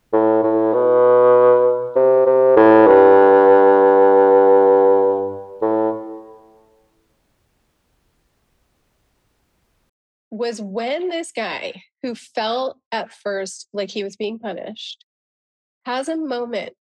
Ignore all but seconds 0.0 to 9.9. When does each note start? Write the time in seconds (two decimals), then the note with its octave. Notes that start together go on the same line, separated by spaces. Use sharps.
0.13 A2
0.43 A2
0.74 B2
1.96 C3
2.26 C3
2.56 A2
2.87 G2
5.61 A2